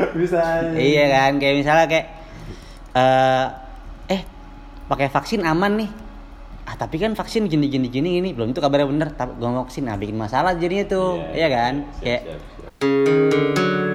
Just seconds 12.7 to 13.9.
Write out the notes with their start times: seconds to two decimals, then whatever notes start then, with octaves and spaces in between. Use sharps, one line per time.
12.81 C#3
13.06 D#3
13.31 D3
13.56 F#3